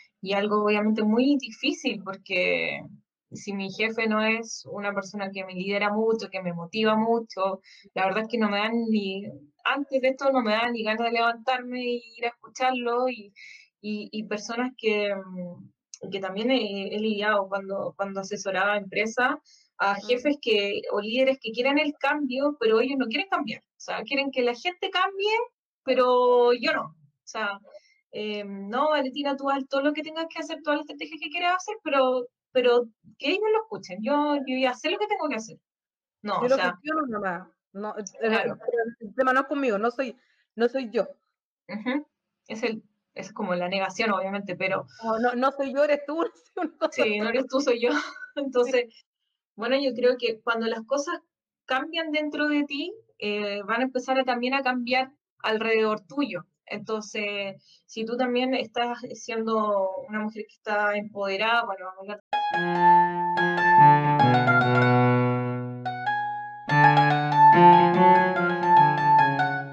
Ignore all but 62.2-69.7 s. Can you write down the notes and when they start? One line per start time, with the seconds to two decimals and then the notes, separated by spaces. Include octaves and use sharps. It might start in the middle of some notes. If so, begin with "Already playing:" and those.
62.33 G#5
62.54 F3 G#5
62.75 A5
63.37 F3 G#5
63.57 A5
63.79 D3
64.19 B2 G#5
64.34 F#5
64.47 F5
64.61 B2 F#5
64.75 F5
64.82 F#5
65.86 F#5
66.06 G#5
66.69 D3 A5
66.84 G#5
66.97 G#5
67.10 F#5
67.32 A5
67.52 F3 A5
67.73 G#5
67.94 F#3 A5
68.15 G#5
68.35 F3 F5
68.49 G#5
68.63 A5
68.76 D3 G#5
68.98 A5
69.19 C#3 G#5
69.39 F#5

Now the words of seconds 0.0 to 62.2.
y algo obviamente muy difícil porque si mi jefe no es una persona que me lidera mucho, que me motiva mucho, la verdad es que no me dan ni, antes de esto no me dan ni ganas de levantarme e ir a escucharlo y, y, personas que, mm, que también he, lidiado cuando, cuando asesoraba a empresas, a jefes que, o líderes que quieren el cambio, pero ellos no quieren cambiar. O sea, quieren que la gente cambie, pero yo no. O sea, eh, no, Valentina, tú haz todo lo que tengas que hacer, toda la estrategia que quieras hacer, pero pero que ellos lo escuchen. Yo, yo ya sé lo que tengo que hacer. No, yo o sea, lo No, el, tema no es conmigo, no soy, no soy yo. Es el, es como la negación, obviamente, pero. No, no, no soy yo, eres tú. sí, no eres tú, soy yo. Entonces, bueno, yo creo que cuando las cosas cambian dentro de ti, eh, van a empezar a, también a cambiar alrededor tuyo. Entonces, si tú también estás siendo una mujer que está empoderada, bueno, vamos a hablar